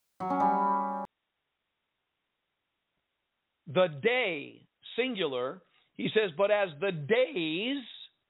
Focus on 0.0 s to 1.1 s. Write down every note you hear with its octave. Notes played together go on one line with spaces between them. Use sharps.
F#3
C#4
G3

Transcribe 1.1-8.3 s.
the day, singular. He says, but as the days